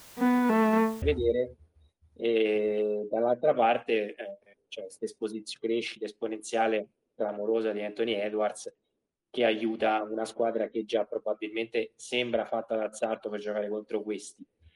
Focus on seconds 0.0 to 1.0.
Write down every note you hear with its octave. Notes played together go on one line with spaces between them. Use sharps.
B3
A3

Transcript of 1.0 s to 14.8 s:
vedere e dall'altra parte eh, c'è questa crescita esponenziale clamorosa di Anthony Edwards che aiuta una squadra che già probabilmente sembra fatta d'azzardo per giocare contro questi.